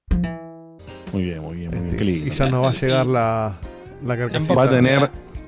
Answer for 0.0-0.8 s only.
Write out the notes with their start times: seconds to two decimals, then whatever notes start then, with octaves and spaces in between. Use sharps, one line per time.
0.11 F3
0.23 E3